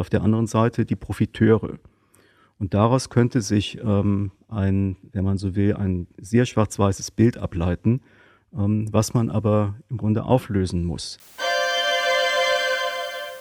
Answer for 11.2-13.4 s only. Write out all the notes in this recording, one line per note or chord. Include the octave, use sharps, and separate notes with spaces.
C5 D5 F5 C6 G6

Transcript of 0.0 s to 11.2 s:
auf der anderen Seite die Profiteure. Und daraus könnte sich ähm, ein, wenn man so will, ein sehr schwarz-weißes Bild ableiten, ähm, was man aber im Grunde auflösen muss.